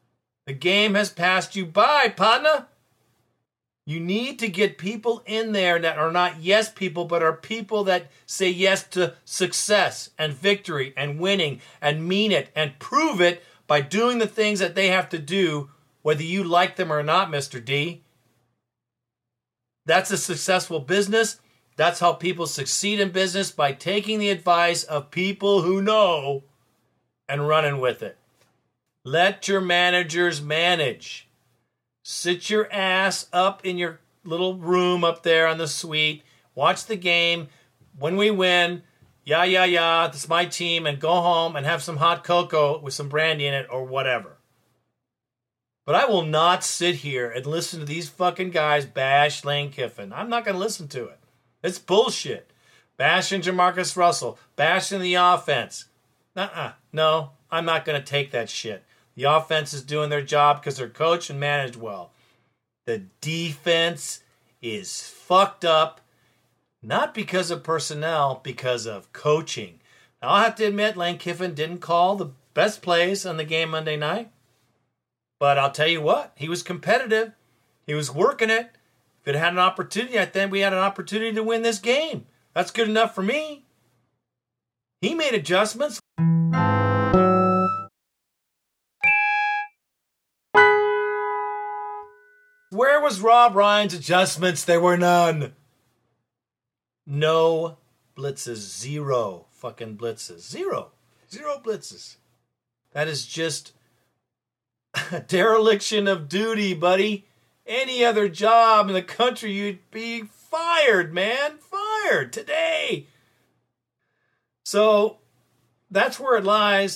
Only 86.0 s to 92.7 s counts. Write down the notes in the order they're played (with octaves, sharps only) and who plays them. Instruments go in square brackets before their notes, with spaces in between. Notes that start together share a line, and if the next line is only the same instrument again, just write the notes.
[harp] E3
[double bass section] G#2 E3 [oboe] C4 [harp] F5 A5
[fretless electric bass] F#3 [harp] G3 [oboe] E6
[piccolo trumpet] G#5 [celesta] D7 E7
[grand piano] G#4 B5 F#6 B6